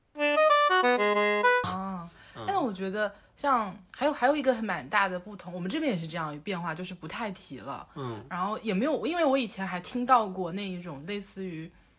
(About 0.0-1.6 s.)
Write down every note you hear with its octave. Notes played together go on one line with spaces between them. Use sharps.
D4
D#5
D5
F#4
B3
G#3
G#3
B4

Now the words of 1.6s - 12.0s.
啊，但我觉得像还有还有一个蛮大的不同，我们这边也是这样变化，就是不太提了。嗯，然后也没有，因为我以前还听到过那一种类似于。